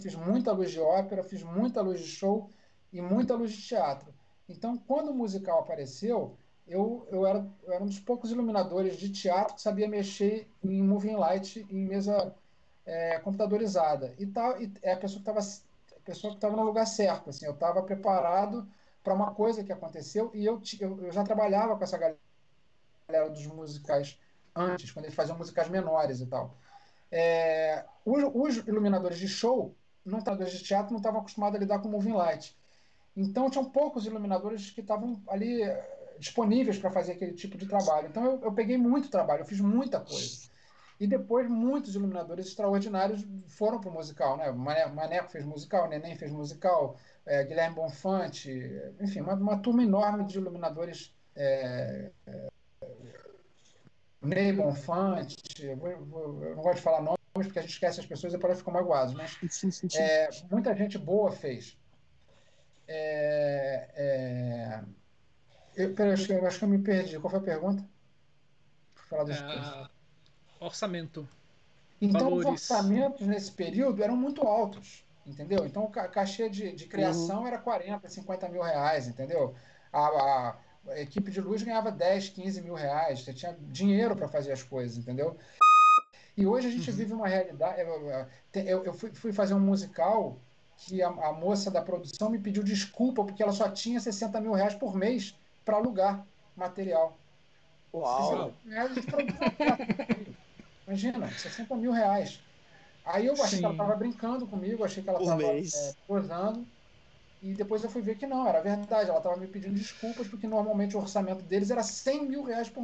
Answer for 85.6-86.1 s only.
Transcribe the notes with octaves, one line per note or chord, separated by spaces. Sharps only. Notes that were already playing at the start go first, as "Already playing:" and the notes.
D#6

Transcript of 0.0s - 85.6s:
fiz muita luz de ópera, fiz muita luz de show e muita luz de teatro. Então, quando o musical apareceu, eu, eu, era, eu era um dos poucos iluminadores de teatro que sabia mexer em moving light em mesa é, computadorizada. E, tá, e é a pessoa que estava pessoa que estava no lugar certo. Assim, eu estava preparado para uma coisa que aconteceu e eu, eu, eu já trabalhava com essa galera dos musicais antes, quando eles faziam musicais menores e tal. É, os, os, iluminadores de show, não iluminadores de teatro, não estavam acostumados a lidar com moving light. Então, tinham poucos iluminadores que estavam ali eh, disponíveis para fazer aquele tipo de trabalho. Então, eu, eu, peguei muito trabalho, eu fiz muita coisa. E depois, muitos iluminadores extraordinários foram para o musical. Né? Mané, Maneco fez musical, Neném fez musical, é, Guilherme Bonfante, enfim, uma, uma, turma enorme de iluminadores. É, é, Ney Bonfante, eu, eu, eu não gosto de falar nomes porque a gente esquece as pessoas e depois ficam magoados, mas é, muita gente boa fez. É, é... Eu, peraí, acho, que, eu acho que eu me perdi. Qual foi a pergunta? falar dos é, orçamento. Então, Valores. os orçamentos nesse período eram muito altos, entendeu? Então, o cachê de, de criação uhum. era 40, 50 mil reais, entendeu? A, a, a, equipe de luz ganhava 10, 15 mil reais, você tinha dinheiro para fazer as coisas, entendeu?